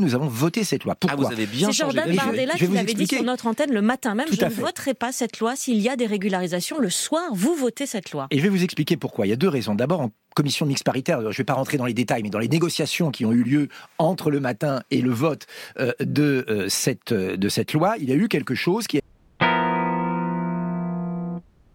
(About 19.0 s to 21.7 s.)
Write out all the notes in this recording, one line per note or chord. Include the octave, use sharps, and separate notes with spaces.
F3 B3 E4 A#4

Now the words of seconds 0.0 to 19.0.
Nous avons voté cette loi. Pourquoi ah, vous avez bien C'est Jordan Bardella qui l'avait dit sur notre antenne le matin même. je ne voterai pas cette loi s'il y a des régularisations le soir. Vous votez cette loi. Et je vais vous expliquer pourquoi. Il y a deux raisons. D'abord, en commission mixte paritaire, je ne vais pas rentrer dans les détails, mais dans les négociations qui ont eu lieu entre le matin et le vote euh, de, euh, cette, de cette loi, il y a eu quelque chose qui a